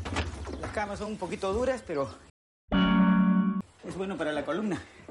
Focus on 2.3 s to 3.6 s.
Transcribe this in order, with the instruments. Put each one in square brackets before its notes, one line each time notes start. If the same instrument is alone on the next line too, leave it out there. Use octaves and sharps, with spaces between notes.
[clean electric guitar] F#3 C#4 D5 [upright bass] G3 A3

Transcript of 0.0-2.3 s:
Las camas son un poquito duras, pero